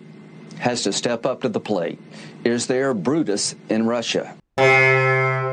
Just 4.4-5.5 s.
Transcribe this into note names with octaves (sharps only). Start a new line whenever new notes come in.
C3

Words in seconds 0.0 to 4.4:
has to step up to the plate. Is there Brutus in Russia?